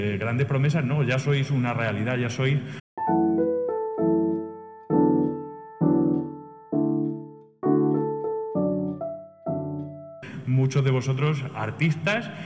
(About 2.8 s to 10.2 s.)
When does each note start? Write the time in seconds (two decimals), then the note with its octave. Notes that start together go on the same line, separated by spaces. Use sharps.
2.98 A5
3.07 F#2 E3 A3 E4 F#5
3.38 B4
3.69 A4
3.98 F#2 E3 A3 E4 A4
4.90 E2 D3 F#3 B3 D4 A4
5.81 E2 D3 F#3 B3 D4
6.72 D3 A3 E4
7.63 D3 A3 E4 F#4
7.94 A4
8.24 A4
8.55 F#2 D3 F#3 D4 D5
9.01 E5
9.46 F#2 D3 F#3 D4 E5